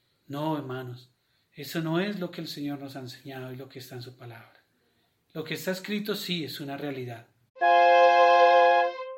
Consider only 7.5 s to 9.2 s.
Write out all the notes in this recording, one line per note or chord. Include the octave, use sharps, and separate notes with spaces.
F4 C5 G#5